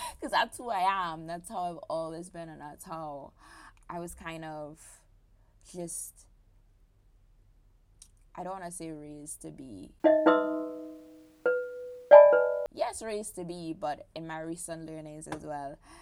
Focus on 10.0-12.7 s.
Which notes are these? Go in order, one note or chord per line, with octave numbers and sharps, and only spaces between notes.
D#4 D#5 E5
D#4 B4 E5 C6 D#6 E6
B4
D5 D#5 G#5 A5 B5
B4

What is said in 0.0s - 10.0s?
Because that's who I am. That's how I've always been, and that's how I was kind of just. I don't want to say raised to be.